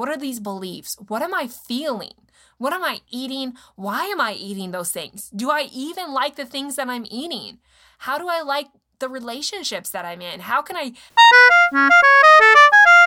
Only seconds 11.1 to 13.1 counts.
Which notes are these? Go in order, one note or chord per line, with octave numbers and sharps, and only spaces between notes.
A#5
B4
F5
C#4
F5
C#5
D#5
A4
D5
G#5
F5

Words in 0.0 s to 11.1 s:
What are these beliefs? What am I feeling? What am I eating? Why am I eating those things? Do I even like the things that I'm eating? How do I like the relationships that I'm in? How can I